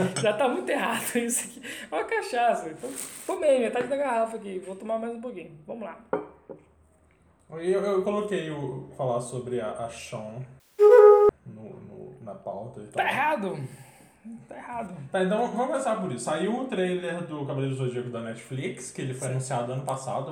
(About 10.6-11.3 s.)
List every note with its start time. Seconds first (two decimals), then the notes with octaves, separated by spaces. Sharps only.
10.80 G#4
10.90 B4
10.98 G#4